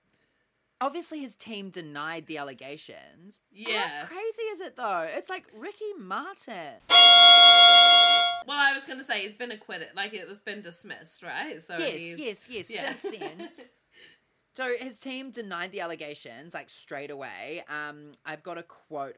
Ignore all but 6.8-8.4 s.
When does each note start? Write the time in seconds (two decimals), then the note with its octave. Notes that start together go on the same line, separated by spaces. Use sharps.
6.91 F5 C#6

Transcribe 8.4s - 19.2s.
Well, I was going to say he's been acquitted. Like it was been dismissed, right? So yes, yes, yes. Yeah. Since then. So his team denied the allegations like straight away. Um, I've got a quote